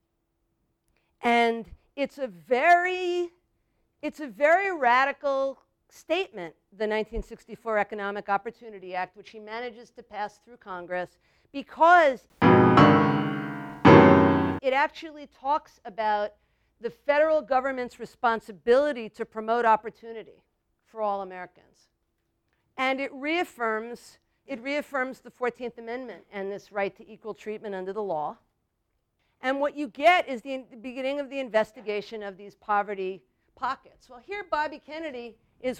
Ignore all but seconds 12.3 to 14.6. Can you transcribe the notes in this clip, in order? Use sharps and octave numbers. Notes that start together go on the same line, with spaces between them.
F2 G#2 B2
C#2 D3 D#3 C#6 E6
F#2 A2 C3 D#3 B3 C#4